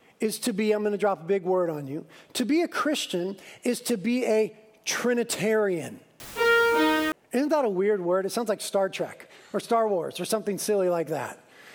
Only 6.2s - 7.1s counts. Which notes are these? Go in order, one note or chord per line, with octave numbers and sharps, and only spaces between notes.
A#4
D#4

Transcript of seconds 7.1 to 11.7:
Isn't that a weird word? It sounds like Star Trek or Star Wars or something silly like that.